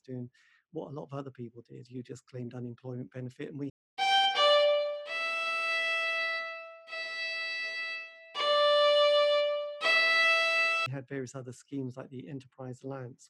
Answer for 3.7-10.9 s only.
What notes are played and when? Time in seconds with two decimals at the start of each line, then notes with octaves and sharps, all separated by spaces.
3.99 G5
4.35 D5
5.08 E5
6.90 E5
8.36 D5
9.82 E5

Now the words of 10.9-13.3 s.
had various other schemes like the enterprise allowance